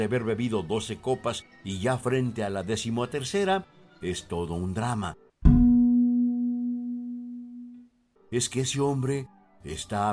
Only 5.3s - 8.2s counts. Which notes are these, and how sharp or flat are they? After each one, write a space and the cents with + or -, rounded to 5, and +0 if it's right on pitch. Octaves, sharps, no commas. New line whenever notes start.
B3 -30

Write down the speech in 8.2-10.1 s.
Es que ese hombre está